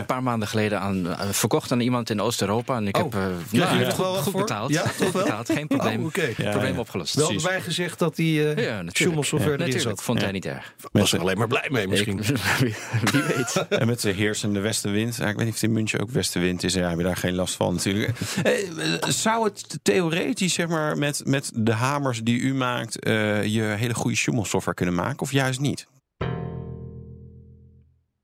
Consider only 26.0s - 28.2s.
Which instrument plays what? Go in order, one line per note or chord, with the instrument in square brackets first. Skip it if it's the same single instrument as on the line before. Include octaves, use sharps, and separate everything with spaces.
[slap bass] E1 C3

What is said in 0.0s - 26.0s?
een paar maanden geleden aan, eh, verkocht aan iemand in Oost-Europa. En ik Oh, heb eh, krijg je nou, toch wel wat goed voor? betaald. Ja, toch Goed wel? betaald. Geen probleem. Oh, oké. Ja, probleem ja. opgelost. Wel erbij gezegd dat die uh, ja, erin natuurlijk. zat. vond Ja. hij niet erg. Was er alleen maar blij mee misschien. Ik- wie weet. En met de heersende westenwind. Ja, ik weet niet of het in München ook westenwind is. Ja, hebben we daar geen last van natuurlijk. Eh, zou het theoretisch, zeg maar, met, met de hamers die u maakt... eh, je hele goede Schumel-software kunnen maken? Of juist niet?